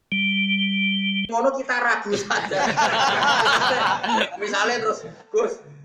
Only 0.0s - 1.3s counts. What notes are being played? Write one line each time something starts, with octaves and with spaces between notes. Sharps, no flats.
G3